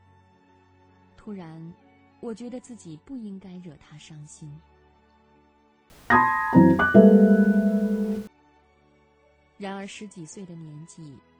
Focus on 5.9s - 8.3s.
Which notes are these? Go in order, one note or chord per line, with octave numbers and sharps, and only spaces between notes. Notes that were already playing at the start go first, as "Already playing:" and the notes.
A5 B5 C6 D#6 G#6 A#6
F#2 E3 C4 A#5
D6 F#6
G3 G#3 A#3 A4 B4 E5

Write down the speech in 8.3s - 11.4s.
然而十几岁的年纪，